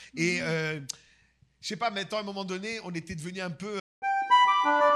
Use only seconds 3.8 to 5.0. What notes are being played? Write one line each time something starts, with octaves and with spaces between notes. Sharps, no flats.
G5
B5
D6
D4
D5